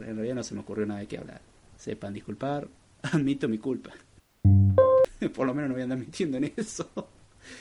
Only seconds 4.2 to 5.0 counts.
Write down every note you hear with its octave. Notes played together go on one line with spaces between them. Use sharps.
G2
C5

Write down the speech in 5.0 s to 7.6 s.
Por lo menos no voy a andar mintiendo en eso.